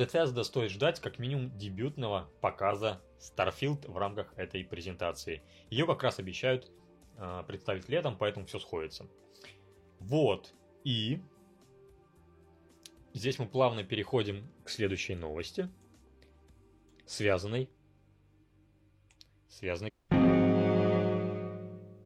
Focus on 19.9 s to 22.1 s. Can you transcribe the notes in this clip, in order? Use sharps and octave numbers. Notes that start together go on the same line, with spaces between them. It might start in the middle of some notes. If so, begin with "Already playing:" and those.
G#2 F3 F#3 C4